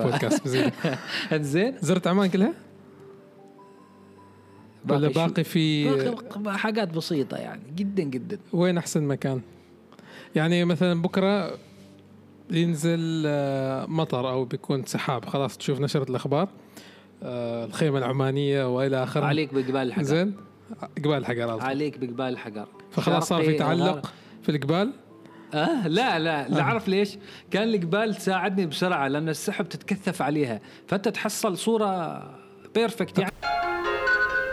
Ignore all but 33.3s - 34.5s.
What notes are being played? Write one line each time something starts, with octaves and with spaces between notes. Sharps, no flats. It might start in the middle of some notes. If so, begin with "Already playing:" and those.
F5 G#5 C#6 F6
F4
G#4 A#4 C5 C#5
D#6 F#6
C5